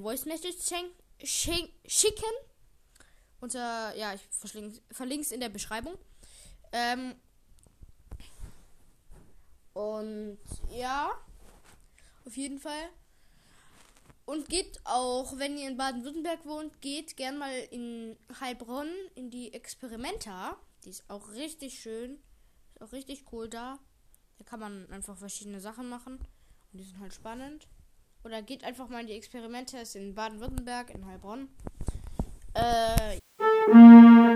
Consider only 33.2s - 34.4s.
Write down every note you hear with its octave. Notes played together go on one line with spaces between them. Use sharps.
A4
A#3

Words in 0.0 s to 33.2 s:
Voice Message schicken. Unter, ja, ich verlinke es in der Beschreibung. Ähm, und ja, auf jeden Fall. Und geht auch, wenn ihr in Baden-Württemberg wohnt, geht gern mal in Heilbronn in die Experimenta. Die ist auch richtig schön. Ist auch richtig cool da. Da kann man einfach verschiedene Sachen machen. Und die sind halt spannend. Oder geht einfach mal in die Experimente. Ist in Baden-Württemberg, in Heilbronn. Äh,